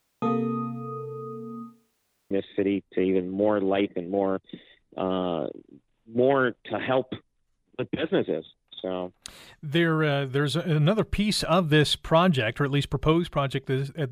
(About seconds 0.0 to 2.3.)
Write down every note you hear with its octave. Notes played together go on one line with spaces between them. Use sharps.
C3 A#3 A4 D#6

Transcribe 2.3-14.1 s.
this city to even more life and more uh, more to help with businesses. So There, uh, there's another piece of this project, or at least proposed project at